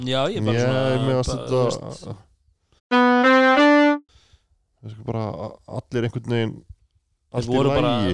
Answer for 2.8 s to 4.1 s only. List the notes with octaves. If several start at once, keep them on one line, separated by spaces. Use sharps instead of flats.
B3
C4
D4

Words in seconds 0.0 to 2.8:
Já, ég er bara Ég svona meðast bara, þetta veist,